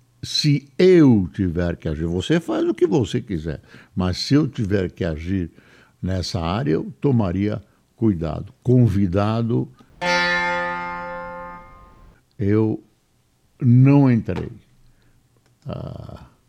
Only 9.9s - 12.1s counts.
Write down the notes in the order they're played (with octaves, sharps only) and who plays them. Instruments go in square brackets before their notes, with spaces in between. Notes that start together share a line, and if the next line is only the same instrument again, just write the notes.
[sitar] F3 C4